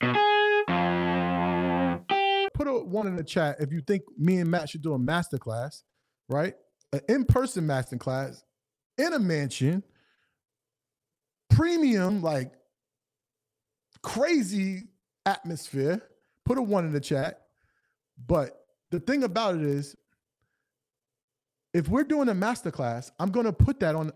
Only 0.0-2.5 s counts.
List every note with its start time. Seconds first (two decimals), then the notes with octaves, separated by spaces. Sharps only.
0.03 B2
0.15 G#4
0.69 F2
2.11 G4